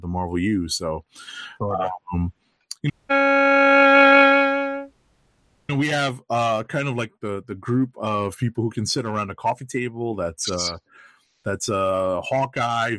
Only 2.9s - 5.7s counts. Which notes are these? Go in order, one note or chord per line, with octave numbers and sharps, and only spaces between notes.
C#4